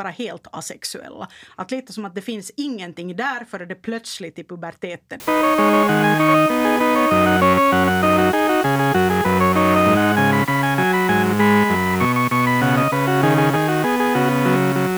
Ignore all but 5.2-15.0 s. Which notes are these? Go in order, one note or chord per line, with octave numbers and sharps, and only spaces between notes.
D#4 B4
C#5
G#3 C#5
C#5
D#3 F#5
G#5
D#4 C#6
C#5
D#5
B3
G#4
D#4 B4
C#5
F#2 D#5
F#5
C#4 C#5
C#5
F#2 F#5
F#5
D#4 D#5
F#4
D#4 G#4
F#4
C#3 G#4
G#4
F#2 F#4
G#4
F#2 B4
C#5
D#4 C#5
D#5
G#2
F#5
C#3 G#5
B5
C#3 B5
G#5
F#3 G#5
B5
G#2 G#5
G#3 B5
F#2
B2 C#6
C#6
B2 C#6
B5
C#3 F#5
D#5
C#3 B4
F#4
D#3 G#4
G#4
D#3 G#4
F#4
B3 G#4
G#4
C#3 F#4
F#3
F#3